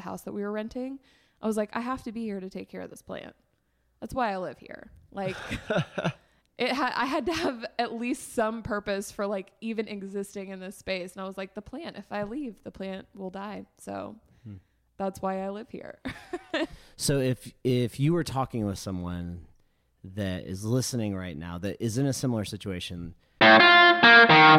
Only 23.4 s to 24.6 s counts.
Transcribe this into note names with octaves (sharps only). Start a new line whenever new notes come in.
A2
F4
A#3
D#3